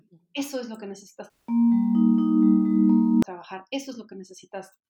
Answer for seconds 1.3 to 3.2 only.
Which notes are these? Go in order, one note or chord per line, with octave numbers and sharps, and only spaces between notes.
A#3
G3
D#4
D#4
G3
G3
A#3